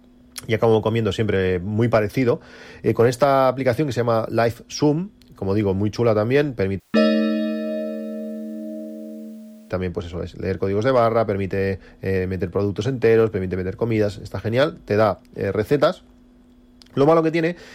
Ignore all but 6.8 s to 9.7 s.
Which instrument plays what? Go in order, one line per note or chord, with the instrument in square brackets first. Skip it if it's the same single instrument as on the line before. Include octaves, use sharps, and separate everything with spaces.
[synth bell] A3 D#4 A#4 C#5 D#5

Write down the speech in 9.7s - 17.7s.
también, pues eso, es leer códigos de barra, permite eh, meter productos enteros, permite meter comidas, está genial, te da eh, recetas. Lo malo que tiene